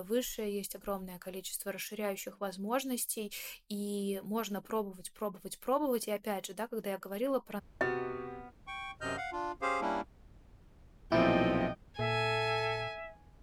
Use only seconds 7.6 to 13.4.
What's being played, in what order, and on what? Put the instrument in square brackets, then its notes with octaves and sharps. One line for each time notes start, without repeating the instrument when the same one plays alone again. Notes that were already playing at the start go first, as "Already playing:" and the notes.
[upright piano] C3 G4 F6 [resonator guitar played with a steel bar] B3 [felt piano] F#4 [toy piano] D#5
[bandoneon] G5 C#6
F#2 C3 D#5 F6 G6
F5 F#5
D4 F4
C#4 G4 G#4 C5 F5
G3 A#3 C#4 D4 E4
[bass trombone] B1 [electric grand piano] A#2 F3 C4 [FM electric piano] E4 [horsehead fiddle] D#5 G5
[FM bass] A#2 [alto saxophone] A4 [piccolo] E5 [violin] G#5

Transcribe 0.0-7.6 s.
высшее, есть огромное количество расширяющих возможностей, и можно пробовать, пробовать, пробовать. И опять же, да, когда я говорила про